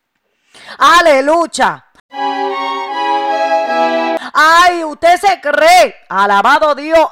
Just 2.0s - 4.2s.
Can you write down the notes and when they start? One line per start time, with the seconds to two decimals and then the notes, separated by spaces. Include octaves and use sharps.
2.15 C#4 G4 G#5 B5
2.53 A#5 C#6
2.91 C#4 E4 G#4 G#5 B5
3.31 E5 G#5
3.68 B3 E4 G4 E5 G#5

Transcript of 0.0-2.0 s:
Aleluya.